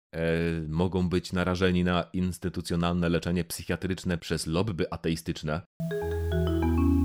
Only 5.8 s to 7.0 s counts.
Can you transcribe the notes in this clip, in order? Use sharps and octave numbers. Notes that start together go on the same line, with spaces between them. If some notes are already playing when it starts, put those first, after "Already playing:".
Already playing: E3
G#4
E2
G#4
E3 F#4
E4
E2 B3
C#4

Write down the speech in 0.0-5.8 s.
e, mogą być narażeni na instytucjonalne leczenie psychiatryczne przez lobby ateistyczne.